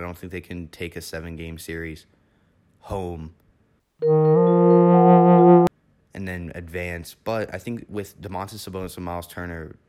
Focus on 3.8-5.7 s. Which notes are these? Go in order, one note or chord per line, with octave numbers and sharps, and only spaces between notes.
D#3 A#4
A#4
F3
F4
A#4
F#5
F#5
F4